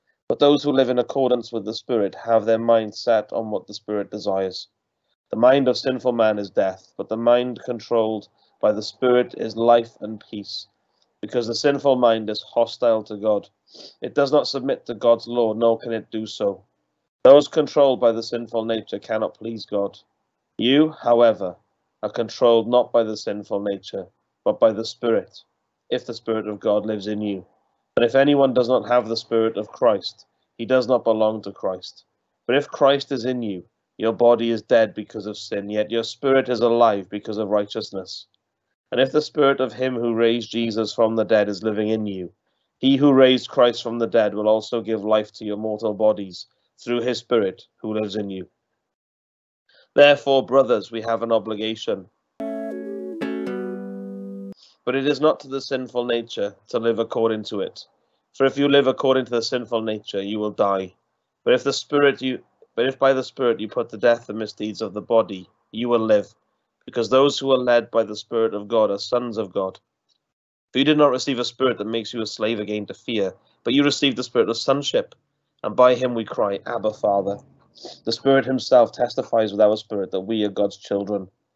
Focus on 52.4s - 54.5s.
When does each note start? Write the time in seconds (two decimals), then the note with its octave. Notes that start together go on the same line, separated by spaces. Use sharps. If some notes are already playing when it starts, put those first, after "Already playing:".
Already playing: A3 C#4 E5
52.72 F#4
52.84 G4
52.99 F#4
53.13 E4
53.21 A3 C#4 F#4 G4
53.46 G3 B3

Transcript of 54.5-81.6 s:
but it is not to the sinful nature to live according to it. For if you live according to the sinful nature, you will die. But if the spirit you but if by the spirit you put to death the misdeeds of the body, you will live, because those who are led by the spirit of God are sons of God. For you did not receive a spirit that makes you a slave again to fear, but you received the spirit of sonship, and by him we cry, Abba, Father. The Spirit himself testifies with our spirit that we are God's children.